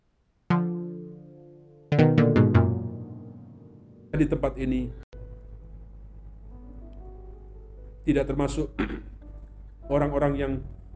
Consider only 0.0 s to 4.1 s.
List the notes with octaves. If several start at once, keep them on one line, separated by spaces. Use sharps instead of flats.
D3 F3
D3
B2 D#3
A#2 D3
G#2 B2
F#2 A#2